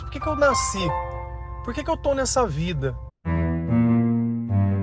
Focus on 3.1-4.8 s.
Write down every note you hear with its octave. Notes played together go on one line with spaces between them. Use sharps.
E2 E3
A#2
G2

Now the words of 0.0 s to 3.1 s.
Por que, que eu nasci? Por que, que eu estou nessa vida?